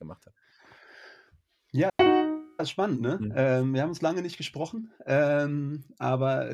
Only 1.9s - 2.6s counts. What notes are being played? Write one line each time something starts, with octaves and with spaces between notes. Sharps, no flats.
F#4 F#5
D#4